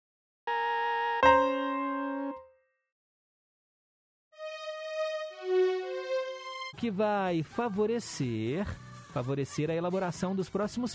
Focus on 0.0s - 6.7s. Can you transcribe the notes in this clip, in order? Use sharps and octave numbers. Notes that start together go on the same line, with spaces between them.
A#4 G#5 A#5
C#4 C5 A#5
D#5
D#5
F#4
C5
C6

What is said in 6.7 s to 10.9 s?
que vai favorecer, favorecer a elaboração dos próximos